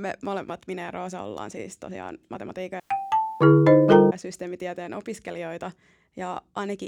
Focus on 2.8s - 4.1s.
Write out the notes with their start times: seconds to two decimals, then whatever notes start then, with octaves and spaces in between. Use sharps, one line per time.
2.90 G5
3.12 A5
3.41 D3 E4 G#4
3.66 D#4 C5 D#5
3.88 G3 F4 A4 A#4 G5 A#5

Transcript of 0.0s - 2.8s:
me molemmat minä ja Roosa ollaan siis tosiaan matematiikan